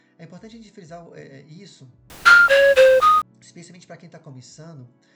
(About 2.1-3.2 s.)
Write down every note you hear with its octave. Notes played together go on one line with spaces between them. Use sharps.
F6
C#5
C5
D#6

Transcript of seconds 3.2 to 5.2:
especialmente para quem está começando,